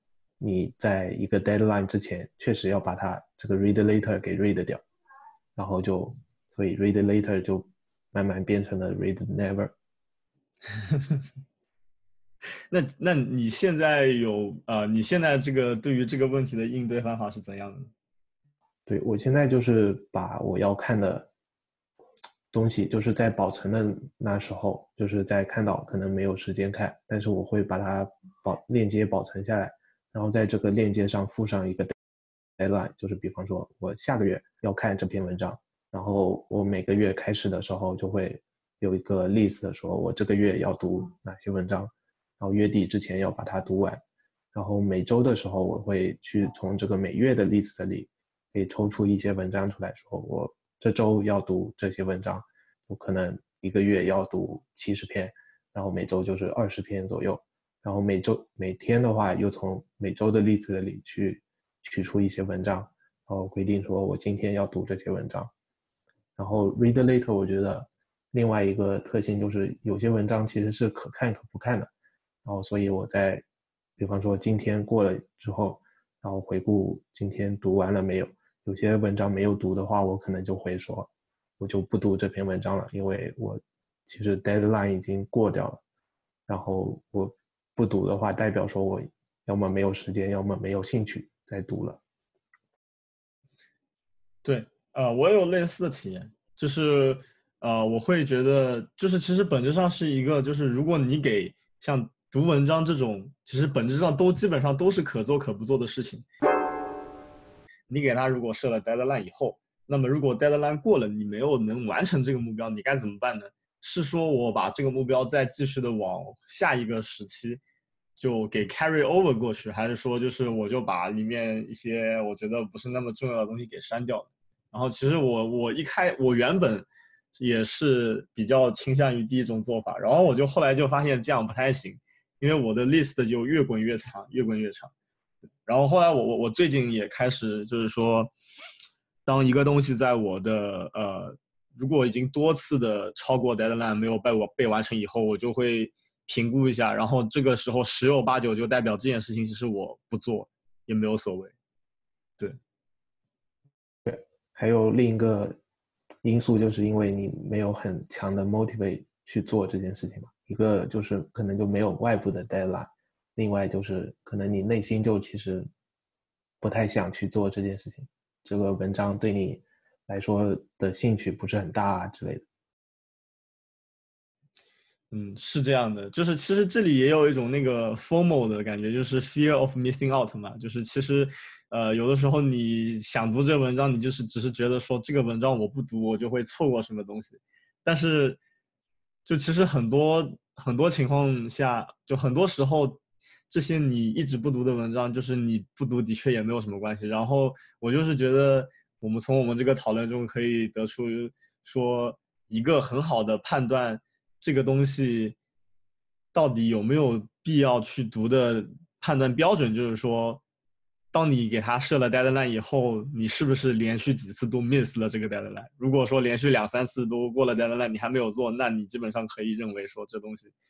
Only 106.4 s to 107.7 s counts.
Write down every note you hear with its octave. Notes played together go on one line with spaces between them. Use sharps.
D4 D#4 F#4 G#4 A4 C5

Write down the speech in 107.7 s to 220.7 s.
你给他如果设了 deadline 以后，那么如果 deadline 过了，你没有能完成这个目标，你该怎么办呢？是说我把这个目标再继续的往下一个时期。就给 carry over 过去，还是说就是我就把里面一些我觉得不是那么重要的东西给删掉，然后其实我我一开我原本也是比较倾向于第一种做法，然后我就后来就发现这样不太行，因为我的 list 就越滚越长，越滚越长。然后后来我我我最近也开始就是说，当一个东西在我的呃，如果已经多次的超过 deadline 没有被我被完成以后，我就会 评估一下，然后这个时候十有八九就代表这件事情其实我不做也没有所谓。对，对，还有另一个 因素，就是因为你没有很强的 motivate 去做这件事情嘛。一个就是可能就没有外部的 deadline，另外就是可能你内心就其实不太想去做这件事情。这个文章对你来说的兴趣不是很大啊之类的。嗯，是这样的，就是其实这里也有一种那个 formal 的感觉，就是 fear of missing out 嘛，就是其实，呃，有的时候你想读这个文章，你就是只是觉得说这个文章我不读，我就会错过什么东西，但是，就其实很多很多情况下，就很多时候，这些你一直不读的文章，就是你不读的确也没有什么关系。然后我就是觉得，我们从我们这个讨论中可以得出说一个很好的判断。这个东西到底有没有必要去读的判断标准，就是说，当你给他设了 deadline 以后，你是不是连续几次都 miss 了这个 deadline？如果说连续两三次都过了 deadline，你还没有做，那你基本上可以认为说这东西